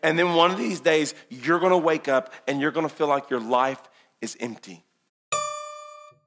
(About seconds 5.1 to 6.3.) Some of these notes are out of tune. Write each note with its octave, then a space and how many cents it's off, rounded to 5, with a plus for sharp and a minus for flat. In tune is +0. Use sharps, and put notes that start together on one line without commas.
D5 +30 D6 -15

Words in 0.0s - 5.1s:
And then one of these days, you're going to wake up and you're going to feel like your life is empty.